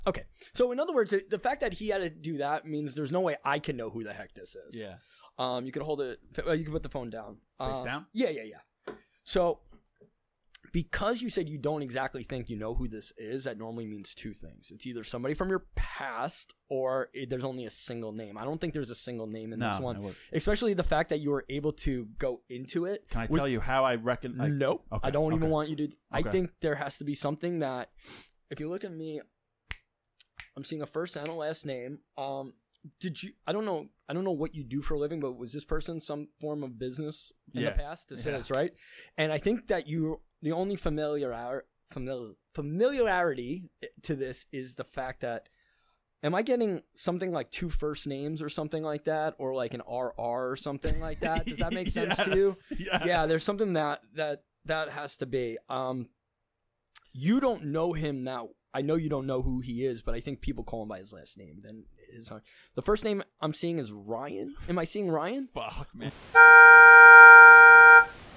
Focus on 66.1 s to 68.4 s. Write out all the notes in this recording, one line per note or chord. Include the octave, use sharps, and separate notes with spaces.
A#4 G5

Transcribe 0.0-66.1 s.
Okay. So in other words, the- the fact that he had to do that means there's no way I can know who the heck this is. Yeah. Um, you could hold it. uh, You can put the phone down. Face Uh, down? Yeah, yeah, yeah. So because you said you don't exactly think you know who this is, that normally means two things. It's either somebody from your past or it, there's only a single name. I don't think there's a single name in this one. Especially the fact that you were able to go into it. Can I tell you how I reckon? Like, nope. Okay, I don't even want you to. I think there has to be something that, if you look at me, I'm seeing a first and a last name. Um, did you? I don't know. I don't know what you do for a living, but was this person some form of business in Yeah. the past? This Yeah. is right. And I think that you, the only familiar familiar familiarity to this is the fact that. Am I getting something like two first names or something like that, or like an RR or something like that? Does that make sense to you? Yes, yes. yeah there's something that that that has to be um you don't know him now i know you don't know who he is but i think people call him by his last name then his the first name i'm seeing is ryan am i seeing ryan Fuck man.